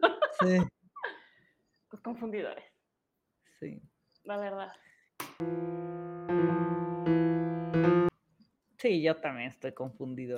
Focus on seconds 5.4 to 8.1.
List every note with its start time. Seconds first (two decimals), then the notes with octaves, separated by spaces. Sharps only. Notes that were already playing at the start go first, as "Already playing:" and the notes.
Already playing: E3 F3
6.29 F3
6.38 E3
6.49 F3
7.06 E3
7.74 E3
7.84 F3